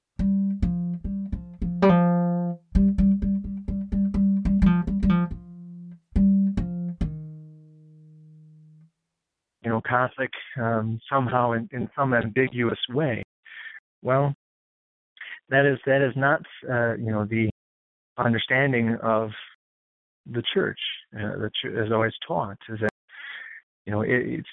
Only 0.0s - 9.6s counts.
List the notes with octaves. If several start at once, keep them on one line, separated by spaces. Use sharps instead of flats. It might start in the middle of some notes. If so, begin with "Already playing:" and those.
G3
F3
G3
F3
F3
G3
F3
G3
G3
G3
G3
G3
G3
G3
G3
G3
F3
G3
G3
F3
F3
G3
F3
D#3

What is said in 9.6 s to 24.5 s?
you know catholic um, somehow in, in some ambiguous way. Well that is that is not uh, you know the understanding of the church uh, the church is always taught is that you know it, it's